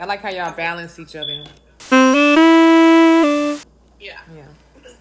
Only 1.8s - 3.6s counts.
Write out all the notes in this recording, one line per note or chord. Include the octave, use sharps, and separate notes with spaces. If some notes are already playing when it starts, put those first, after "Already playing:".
C4
D4
E4
D4